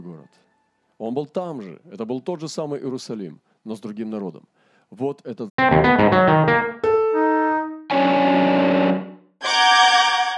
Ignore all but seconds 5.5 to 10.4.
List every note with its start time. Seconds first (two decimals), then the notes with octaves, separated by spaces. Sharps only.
5.58 C4
5.71 D#2
5.84 B3
5.99 G#2
6.12 F#3
6.28 D#3
6.48 A#3
6.84 A4
7.14 D#4
7.91 F#3 C#4 D4 C#5 G#5
9.44 F#5 A#5 D6 G6 G#6